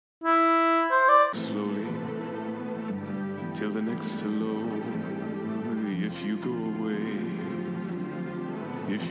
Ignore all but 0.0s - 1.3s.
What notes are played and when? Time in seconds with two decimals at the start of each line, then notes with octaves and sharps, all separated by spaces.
0.24 E4
0.91 C5
1.09 D5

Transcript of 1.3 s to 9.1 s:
slowly till the next hello. If you go away, if